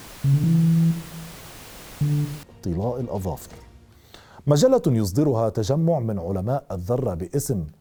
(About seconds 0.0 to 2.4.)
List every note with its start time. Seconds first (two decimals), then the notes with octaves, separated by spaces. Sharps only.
0.24 C#3
0.33 D3
0.43 E3
2.01 D3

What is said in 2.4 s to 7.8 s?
طلاء الأظافر. مجلة يصدرها تجمع من علماء الذرة باسم